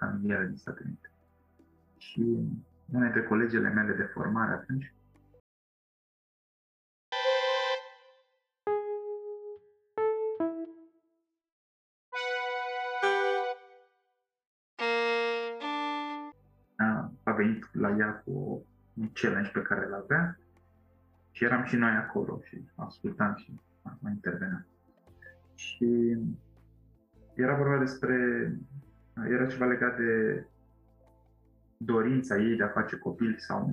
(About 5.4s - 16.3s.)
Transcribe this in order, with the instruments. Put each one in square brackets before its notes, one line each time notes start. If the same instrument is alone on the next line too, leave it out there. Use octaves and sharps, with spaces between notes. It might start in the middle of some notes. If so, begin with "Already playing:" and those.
[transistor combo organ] B4 G5 A5 [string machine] C5
[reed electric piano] G#4
A4
E4
[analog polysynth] B4 F#5
[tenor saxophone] G4
[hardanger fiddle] A#3
D4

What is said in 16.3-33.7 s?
a, a venit la ea cu un challenge pe care îl avea și eram și noi acolo și ascultam și mai interveneam. Și era vorba despre, era ceva legat de dorința ei de a face copil sau